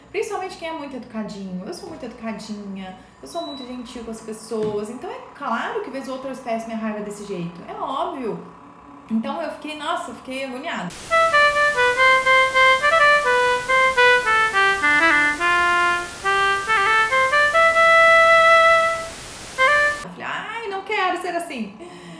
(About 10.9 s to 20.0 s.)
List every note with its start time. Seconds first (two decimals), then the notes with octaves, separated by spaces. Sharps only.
11.11 E5
11.33 D5
11.54 D5
11.76 B4
11.97 C5
12.26 C5
12.54 C5
12.82 D5
12.91 E5
13.00 D5
13.25 B4
13.69 C5
13.97 B4
14.26 A4
14.54 G4
14.83 D4
15.00 E4
15.11 D4
15.40 F4
16.25 G4
16.68 A4
16.77 G4
16.86 A4
17.11 C5
17.32 D5
17.54 E5
17.75 E5
19.58 C5
19.68 D5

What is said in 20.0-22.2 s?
Eu falei, ai, não quero ser assim.